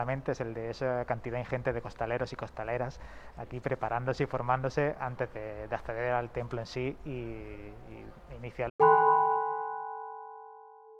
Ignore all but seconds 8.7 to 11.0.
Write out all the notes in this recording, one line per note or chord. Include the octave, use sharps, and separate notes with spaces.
A4 G5 G#5 B5 C6 F#6